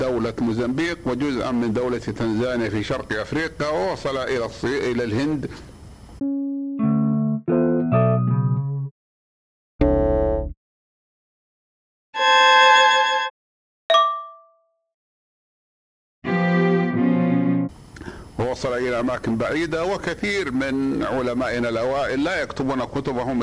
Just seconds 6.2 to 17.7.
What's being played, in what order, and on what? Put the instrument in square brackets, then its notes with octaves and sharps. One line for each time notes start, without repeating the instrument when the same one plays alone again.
[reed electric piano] C#4
[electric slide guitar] D3 A3
[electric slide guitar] E3 B3 [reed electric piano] F4 A4 C5
[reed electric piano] B2 F#3 D#6 [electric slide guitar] A4 D5 E5
[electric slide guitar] C#3 G#3
[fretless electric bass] E1 C2 D4 [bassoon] A2
[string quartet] C5 A5 G#6
[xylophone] E5 D6
[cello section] F3 B3 G4
B2 F3 C#4